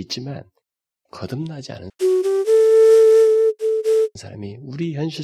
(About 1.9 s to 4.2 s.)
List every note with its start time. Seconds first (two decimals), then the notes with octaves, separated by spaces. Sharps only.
2.01 F#4
2.24 G4
2.46 A4
3.61 A4
3.84 A4